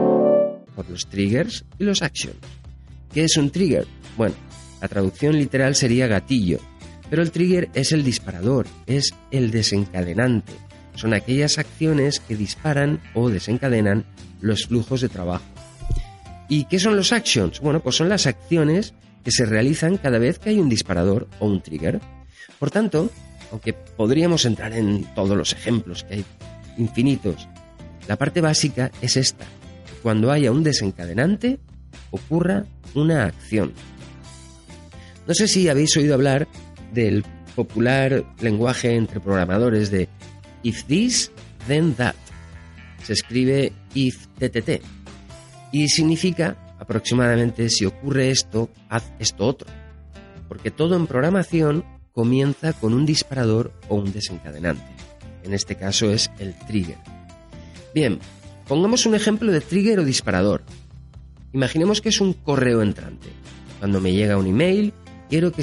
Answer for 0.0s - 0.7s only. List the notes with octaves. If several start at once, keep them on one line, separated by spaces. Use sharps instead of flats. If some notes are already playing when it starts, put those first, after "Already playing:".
Already playing: D3 F#3 A3 C4
D5